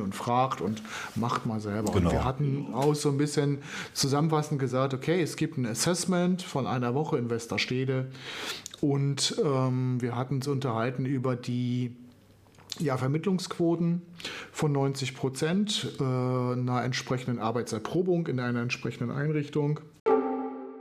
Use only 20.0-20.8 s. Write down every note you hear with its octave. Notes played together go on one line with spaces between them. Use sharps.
C4 C#4 G4 A4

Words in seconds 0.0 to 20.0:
und fragt und macht mal selber. Genau. Und wir hatten auch so ein bisschen zusammenfassend gesagt, okay, es gibt ein Assessment von einer Woche in Westerstede und ähm, wir hatten uns unterhalten über die ja, Vermittlungsquoten von 90 Prozent, äh, einer entsprechenden Arbeitserprobung in einer entsprechenden Einrichtung